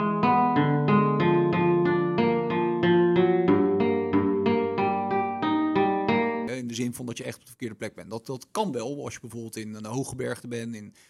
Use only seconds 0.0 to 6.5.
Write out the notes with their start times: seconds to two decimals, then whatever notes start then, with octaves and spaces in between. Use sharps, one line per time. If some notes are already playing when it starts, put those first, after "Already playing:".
Already playing: E3 G#3
0.23 B3
0.56 D3
0.88 G#3
1.20 F3
1.53 F3
1.85 D4
2.18 A#3
2.50 F3
2.83 F3
3.16 F#3
3.48 G2
3.80 A#3
4.13 G2
4.46 A#3
4.78 G3
5.11 G4
5.42 D#4
5.75 G3
6.08 A#3